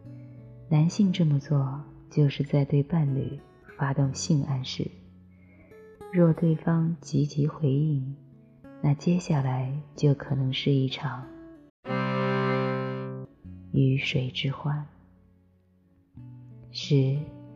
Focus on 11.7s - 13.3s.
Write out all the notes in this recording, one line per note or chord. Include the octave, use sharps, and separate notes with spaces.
C3 G3 C4